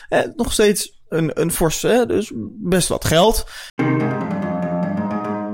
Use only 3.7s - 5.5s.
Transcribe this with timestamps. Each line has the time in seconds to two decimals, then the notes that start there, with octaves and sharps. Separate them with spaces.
3.79 C3 D#3
4.00 G#2 C3
4.11 G#2
4.21 F2
4.31 G2
4.42 F2
4.62 F2
4.83 G2
4.97 G#2
5.11 G#2
5.24 G#2